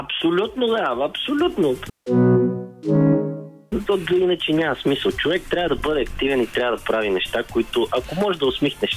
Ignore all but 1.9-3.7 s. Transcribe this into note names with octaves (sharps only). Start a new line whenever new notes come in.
B2 F#3 B3
D#3 G#3 C#4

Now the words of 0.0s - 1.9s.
Абсолютно да, абсолютно.